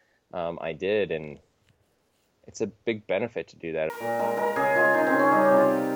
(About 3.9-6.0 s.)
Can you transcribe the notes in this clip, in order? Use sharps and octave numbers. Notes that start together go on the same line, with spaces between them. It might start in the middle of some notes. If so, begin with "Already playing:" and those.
Already playing: A#4
A#2
G#3 A#4
G#3 A#4
C#3 G#4
G#3 F4
C#3 D#4
C4
C#3
C#4
G3 D#4
G4
C3
F4
C3